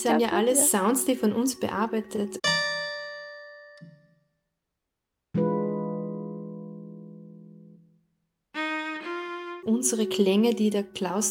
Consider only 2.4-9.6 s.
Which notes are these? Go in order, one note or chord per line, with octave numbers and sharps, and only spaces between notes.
D5 A#5
E3 G#3 D4 F4 B4
D#4
F4